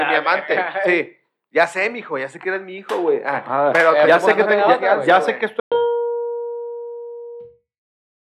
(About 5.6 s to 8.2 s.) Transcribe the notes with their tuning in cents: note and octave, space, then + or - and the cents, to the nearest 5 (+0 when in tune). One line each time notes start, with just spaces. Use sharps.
A#4 +25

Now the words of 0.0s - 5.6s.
mi amante. Sí. Ya sé, mijo, ya sé que eres mi hijo, güey. Ah, Ah, pero ya ya ¿cómo sé que, te- ya, ya sé que es tu